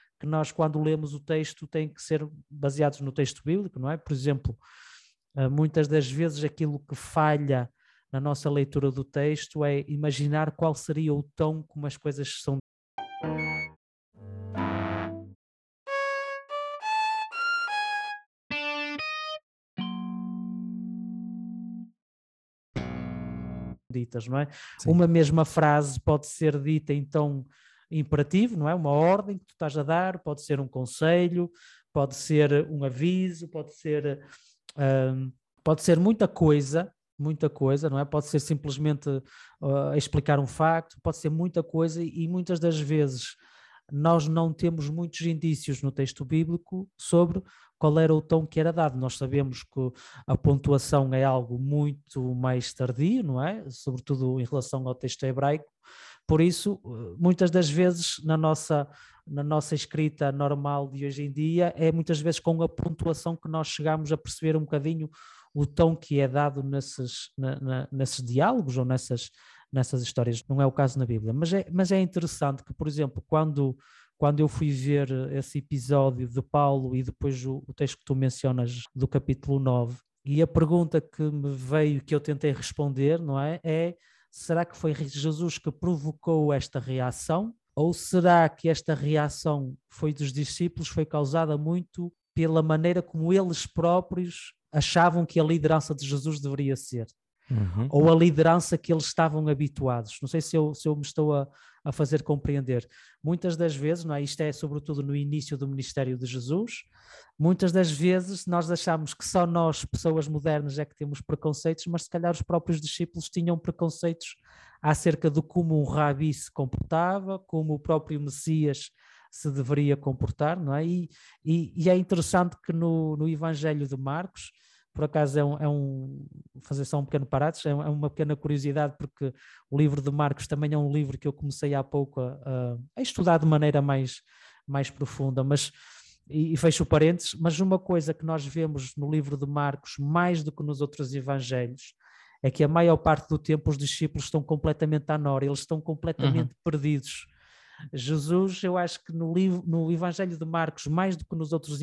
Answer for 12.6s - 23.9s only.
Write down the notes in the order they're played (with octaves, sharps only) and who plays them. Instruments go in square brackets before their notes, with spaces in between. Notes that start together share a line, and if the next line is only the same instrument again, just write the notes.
[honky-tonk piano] G5
D#2 D#3 B3
[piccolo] C#7
[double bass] G2 A3
[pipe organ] F2 G#2 [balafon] G3 C4 B5 [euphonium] E4
[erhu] C#5
D5
A5
F6
G#5
[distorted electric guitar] D4
D#5
[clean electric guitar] F#3 A#3 C6
[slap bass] B1 G#2 B2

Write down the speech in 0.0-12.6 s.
que nós, quando lemos o texto, têm que ser baseados no texto bíblico, não é? Por exemplo, uh, muitas das vezes aquilo que falha na nossa leitura do texto é imaginar qual seria o tom como as coisas são